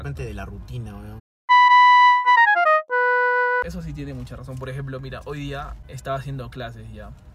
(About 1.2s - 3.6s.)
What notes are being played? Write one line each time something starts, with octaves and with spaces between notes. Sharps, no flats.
B5
B5
B5
A#5
G#5
F5
D#5
B4